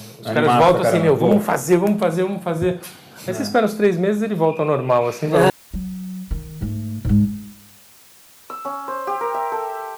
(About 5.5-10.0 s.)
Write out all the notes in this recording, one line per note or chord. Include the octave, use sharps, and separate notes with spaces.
F#3
D#3
G#2 A3
G#2 G#3
E6
C#4
C5
G4
A#4
E5
A4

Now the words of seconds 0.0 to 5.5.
Os Animado, caras voltam assim, meu, vamos fazer, vamos fazer, vamos fazer. Aí você é. espera uns três meses ele volta ao normal, assim,